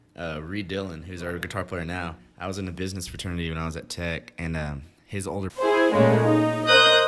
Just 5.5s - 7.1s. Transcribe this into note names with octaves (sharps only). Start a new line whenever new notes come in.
E4 G#4 C5
A#2 C#3 G#3 A3
D#4
A#4 C5 D#5 D#6 F#6 G6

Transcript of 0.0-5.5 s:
uh, Reid Dillon, who's our guitar player now. I was in a business fraternity when I was at Tech, and um, his older